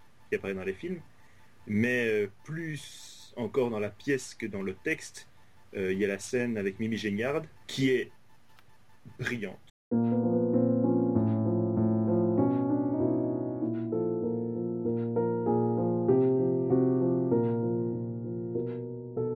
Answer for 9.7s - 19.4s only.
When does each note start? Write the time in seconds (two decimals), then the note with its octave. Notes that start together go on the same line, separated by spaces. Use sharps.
9.91 A#2 A#3
10.12 B3
10.23 F3
10.33 B3
10.53 A#2 C4
10.83 F3 C#4
11.15 A2
11.45 F3
11.77 A2
12.07 F3
12.38 B2 C#4
12.69 D4
12.93 D#4
13.00 B2 E4
13.61 A#2 E4
13.92 F3 A4
14.23 A#2 A#4
14.54 F3
14.85 A#2 A#4
15.16 F3 A#4
15.46 A#2 G#4
15.77 F3
16.08 C3 G4
16.38 F3
16.70 C3 F#4
17.00 F3
17.31 A#2 A#4
17.62 F3
17.93 A#2
18.24 F3
18.55 B2 A#4
19.16 B2 A4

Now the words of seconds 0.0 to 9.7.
qui apparaît dans les films. Mais euh, plus encore dans la pièce que dans le texte, il y a la scène avec Mimi Géniard qui est brillante.